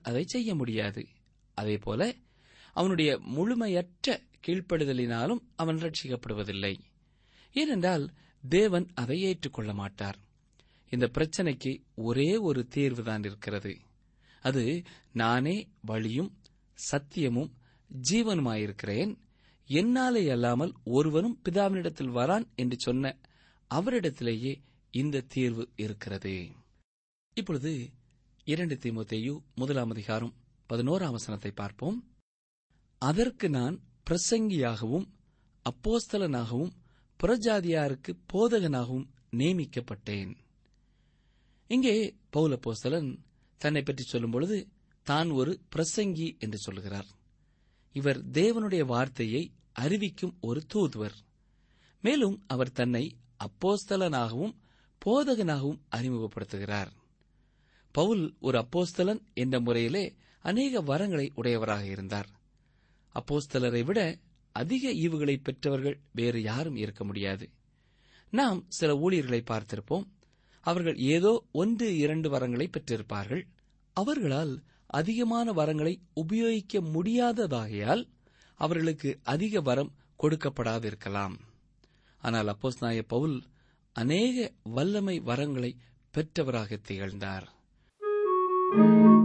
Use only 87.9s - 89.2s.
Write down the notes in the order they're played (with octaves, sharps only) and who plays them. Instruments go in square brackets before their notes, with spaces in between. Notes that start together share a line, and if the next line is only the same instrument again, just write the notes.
[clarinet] G#4
F#4
F#4
[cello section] E3 A3 D#4 [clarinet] G#4
[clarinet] F#4